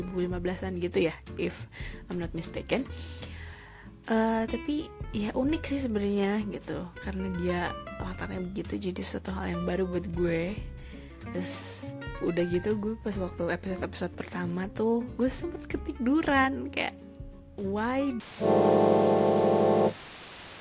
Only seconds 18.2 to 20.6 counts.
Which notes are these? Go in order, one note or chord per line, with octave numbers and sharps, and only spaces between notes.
G#2 D#3 F3 G3 A3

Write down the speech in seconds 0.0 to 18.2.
2015an gitu ya if I'm not mistaken. Uh, tapi ya unik sih sebenarnya gitu karena dia latarnya begitu jadi suatu hal yang baru buat gue. Terus udah gitu gue pas waktu episode episode pertama tuh gue sempet ketiduran kayak why